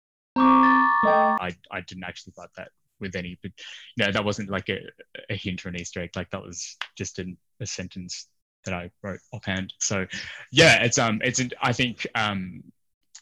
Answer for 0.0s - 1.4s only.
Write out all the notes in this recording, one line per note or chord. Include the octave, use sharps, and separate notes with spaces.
C4 A#5 C#6 D6
A6
A3 D#5 G5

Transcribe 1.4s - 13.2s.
"I, I didn't actually write that with any, but you know, that wasn't like a, a hint or an Easter egg. Like that was just an, a sentence that I wrote offhand. So, yeah, it's um, it's I think um,